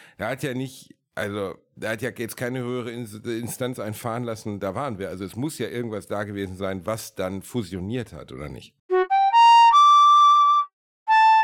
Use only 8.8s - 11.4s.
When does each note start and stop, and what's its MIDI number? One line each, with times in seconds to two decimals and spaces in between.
8.90 9.02 66
9.10 9.29 79
9.32 9.69 82
9.72 10.58 86
11.08 11.41 81